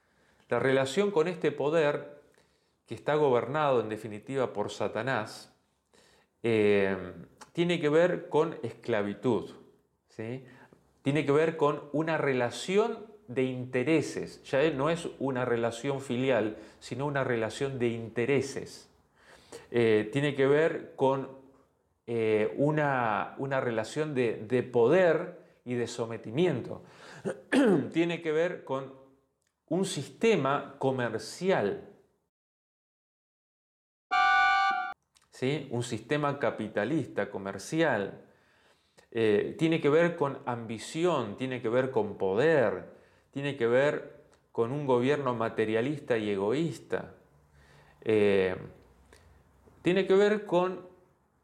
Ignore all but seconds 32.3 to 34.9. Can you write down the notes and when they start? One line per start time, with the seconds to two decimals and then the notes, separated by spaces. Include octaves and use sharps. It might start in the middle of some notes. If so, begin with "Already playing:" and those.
34.12 F#5 G5 D6 F6 F#6